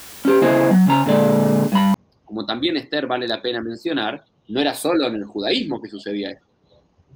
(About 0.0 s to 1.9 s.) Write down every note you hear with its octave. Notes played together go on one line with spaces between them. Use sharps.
C#4 G4
C#3 B3 E4 C5 D#5
F#3
C#3 C#4 A#5
A#2 D3 G#3 D5
G2 B5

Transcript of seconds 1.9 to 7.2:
como también Esther vale la pena mencionar, no era solo en el judaísmo que sucedía esto.